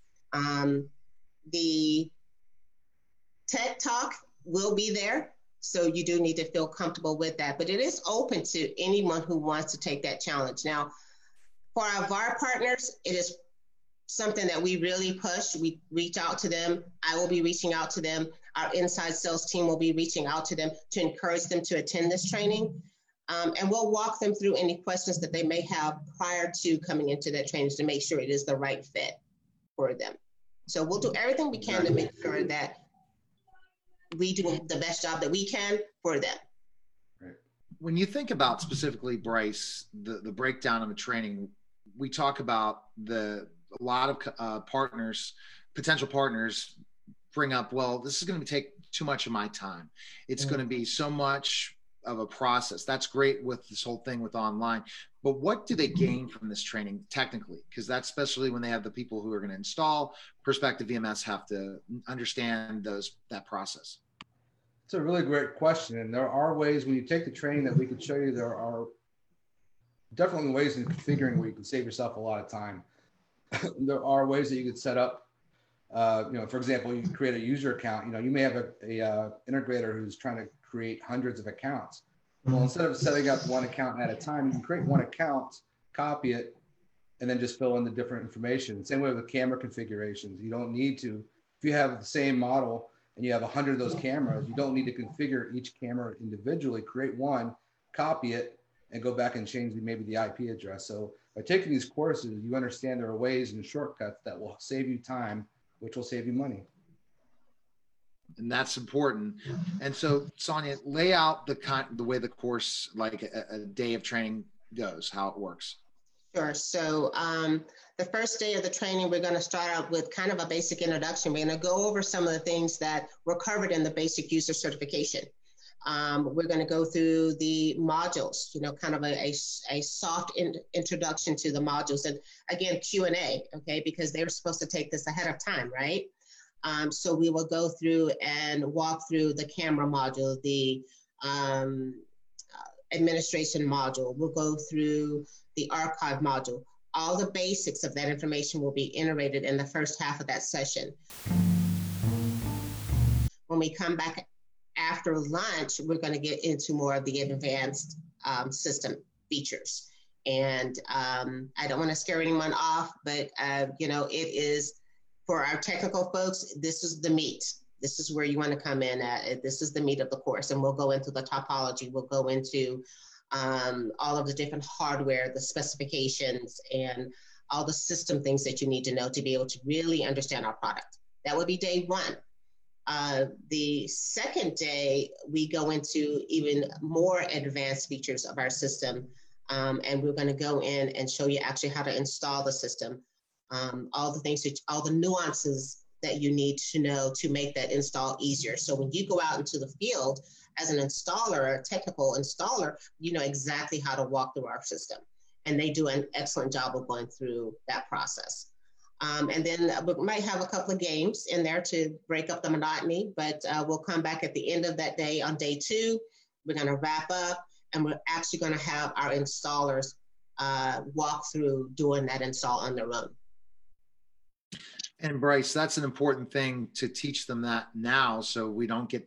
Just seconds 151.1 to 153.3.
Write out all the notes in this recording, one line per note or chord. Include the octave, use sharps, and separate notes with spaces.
G1 F3
A2 A#3
G#1 D4
C#2 A#2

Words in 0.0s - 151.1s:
Um, the TED talk will be there. So you do need to feel comfortable with that, but it is open to anyone who wants to take that challenge. Now, for our VAR partners, it is something that we really push. We reach out to them. I will be reaching out to them. Our inside sales team will be reaching out to them to encourage them to attend this training. Um, and we'll walk them through any questions that they may have prior to coming into that training to make sure it is the right fit for them. So we'll do everything we can to make sure that we do the best job that we can for them. When you think about specifically Bryce, the, the breakdown of the training, we talk about the a lot of uh, partners, potential partners, bring up, well, this is going to take too much of my time. It's mm-hmm. going to be so much of a process. That's great with this whole thing with online. But what do they gain from this training technically? Because that's especially when they have the people who are going to install Perspective VMS have to understand those that process. It's a really great question, and there are ways when you take the training that we could show you. There are definitely ways in configuring where you can save yourself a lot of time. there are ways that you could set up uh, you know, for example, you create a user account. You know, you may have a, a uh, integrator who's trying to create hundreds of accounts. Well, instead of setting up one account at a time, you can create one account, copy it, and then just fill in the different information. Same way with camera configurations. You don't need to, if you have the same model and you have a hundred of those cameras, you don't need to configure each camera individually. Create one, copy it, and go back and change the, maybe the IP address. So by taking these courses, you understand there are ways and shortcuts that will save you time which will save you money. And that's important. And so, Sonia, lay out the kind, the way the course, like a, a day of training goes, how it works. Sure. So um, the first day of the training, we're going to start out with kind of a basic introduction. We're going to go over some of the things that were covered in the basic user certification. Um, we're going to go through the modules, you know, kind of a, a, a soft in, introduction to the modules. And again, Q&A, okay, because they were supposed to take this ahead of time, right? Um, so we will go through and walk through the camera module, the um, uh, administration module. We'll go through the archive module. All the basics of that information will be iterated in the first half of that session.